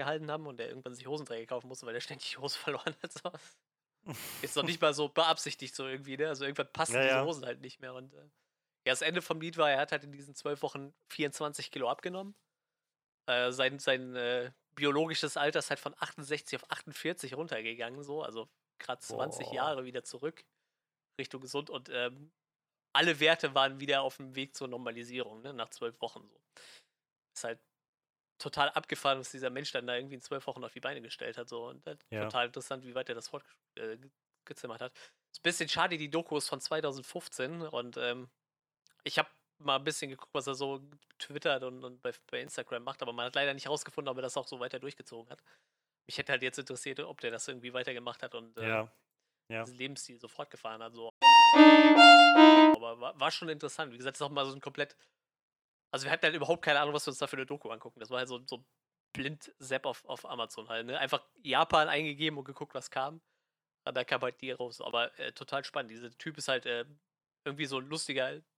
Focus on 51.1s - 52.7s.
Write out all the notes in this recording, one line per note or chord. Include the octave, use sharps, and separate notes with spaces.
A#5
D4 D#4
F5
D#4 E4